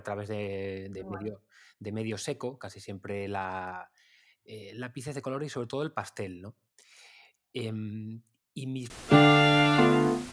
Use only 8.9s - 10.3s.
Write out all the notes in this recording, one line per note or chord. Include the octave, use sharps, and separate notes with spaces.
D3 D4 F5 G5
A3 B3 F4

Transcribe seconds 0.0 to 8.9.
a través de, de medio, de medio seco, casi siempre la, eh, lápices de color y sobre todo el pastel, ¿no? Em, y mis